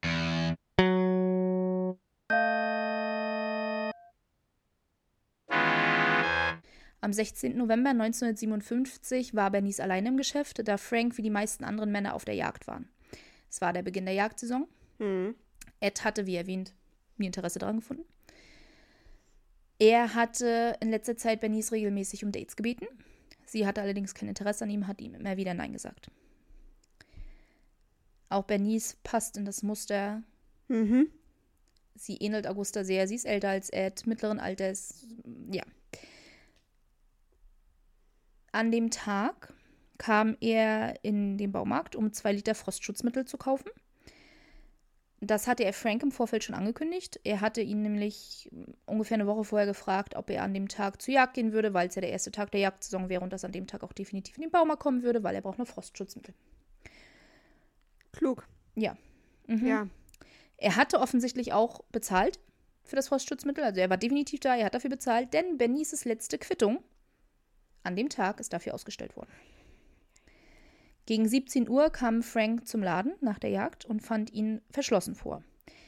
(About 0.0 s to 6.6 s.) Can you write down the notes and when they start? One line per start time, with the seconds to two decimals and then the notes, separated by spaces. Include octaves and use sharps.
0.04 E2
0.79 F#3
2.30 A3 D#5 F5 G6
5.50 D#3 E3 G#3 B3 C#4 F4
6.22 E2 C5 G#5